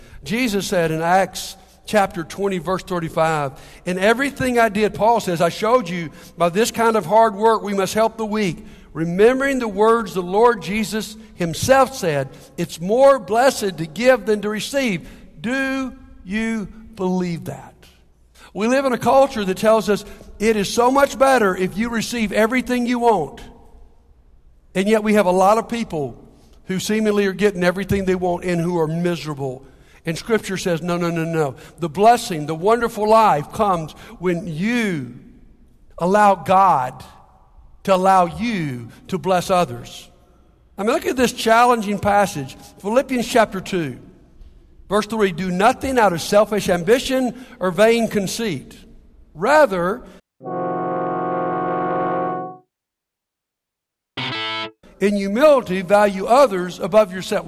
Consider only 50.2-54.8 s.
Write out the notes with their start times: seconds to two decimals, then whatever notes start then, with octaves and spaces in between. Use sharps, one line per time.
50.43 C3 D#3 F3 F#4
54.18 C3 B3
54.32 E4 A4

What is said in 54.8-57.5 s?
in humility, value others above yourself.